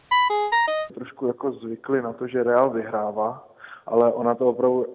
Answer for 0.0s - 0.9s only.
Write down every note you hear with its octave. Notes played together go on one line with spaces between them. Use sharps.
B5
G#4
A#5
D#5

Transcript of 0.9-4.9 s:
trošku jako zvykli na to, že Real vyhrává, ale ona to opravdu